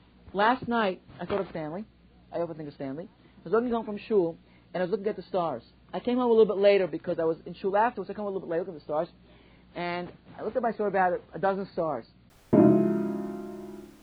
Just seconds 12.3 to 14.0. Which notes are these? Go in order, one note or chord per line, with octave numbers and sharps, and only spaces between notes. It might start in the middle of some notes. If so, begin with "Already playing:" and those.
C#3 F3 F#3 G#3 D#4 E4